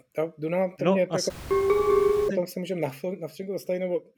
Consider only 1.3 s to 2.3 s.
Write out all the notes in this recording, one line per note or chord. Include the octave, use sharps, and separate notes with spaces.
G4
G#4
G4